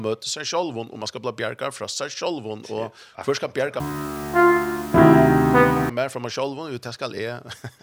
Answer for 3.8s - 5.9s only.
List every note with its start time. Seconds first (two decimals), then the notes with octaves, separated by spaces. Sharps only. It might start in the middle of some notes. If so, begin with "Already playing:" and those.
Already playing: D2 D3
4.34 F4
4.94 D2 C3 D#3 E4
5.54 B3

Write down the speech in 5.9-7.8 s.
mer från sig själv och det ska är